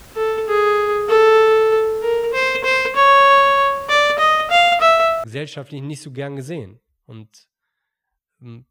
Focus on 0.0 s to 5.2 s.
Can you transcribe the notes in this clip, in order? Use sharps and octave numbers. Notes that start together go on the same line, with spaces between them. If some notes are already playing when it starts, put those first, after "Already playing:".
A4
G#4
A4
A#4
C5
C5
C#5
D5
D#5
F5
E5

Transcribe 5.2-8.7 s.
gesellschaftlich nicht so gern gesehen. Und ähm,